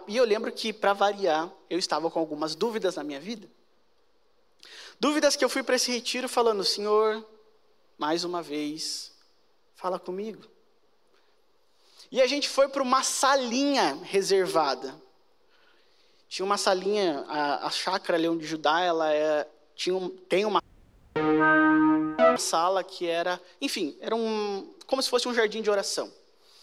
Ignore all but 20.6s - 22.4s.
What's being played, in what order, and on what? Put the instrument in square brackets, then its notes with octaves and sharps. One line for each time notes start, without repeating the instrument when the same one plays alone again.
[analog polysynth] D#3
[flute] D#4
[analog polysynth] B3 [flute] E5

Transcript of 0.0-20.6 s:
E eu lembro que, para variar, eu estava com algumas dúvidas na minha vida. Dúvidas que eu fui para esse retiro falando: Senhor, mais uma vez, fala comigo. E a gente foi para uma salinha reservada. Tinha uma salinha, a, a chácara Leão de Judá, ela é, tinha um, tem uma